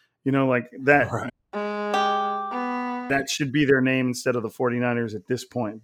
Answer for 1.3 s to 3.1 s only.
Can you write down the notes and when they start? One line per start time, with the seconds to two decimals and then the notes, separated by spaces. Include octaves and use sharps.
1.53 G#3
1.94 G4
2.51 B3